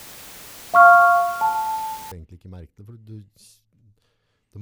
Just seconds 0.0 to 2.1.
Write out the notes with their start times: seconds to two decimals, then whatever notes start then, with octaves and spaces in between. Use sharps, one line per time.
0.74 F5 C#6 F6
1.41 A5